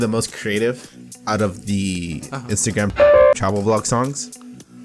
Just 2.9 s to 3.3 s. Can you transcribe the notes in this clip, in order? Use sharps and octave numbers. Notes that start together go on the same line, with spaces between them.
D5
C5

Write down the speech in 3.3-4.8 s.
travel vlog songs.